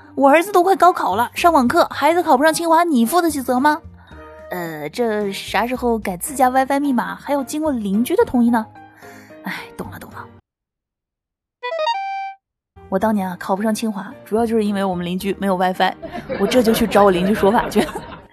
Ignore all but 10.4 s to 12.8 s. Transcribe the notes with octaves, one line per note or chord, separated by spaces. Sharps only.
B4
E5
D#5
A#5
G5